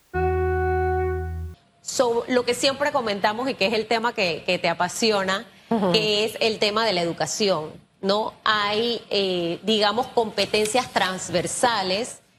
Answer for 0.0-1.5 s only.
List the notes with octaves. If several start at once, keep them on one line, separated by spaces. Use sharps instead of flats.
E2 F#4